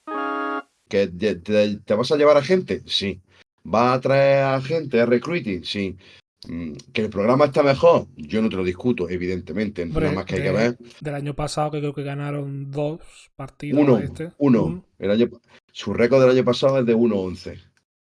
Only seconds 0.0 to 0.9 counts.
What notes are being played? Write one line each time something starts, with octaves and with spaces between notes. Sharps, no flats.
C#4 D#4 G#4 F5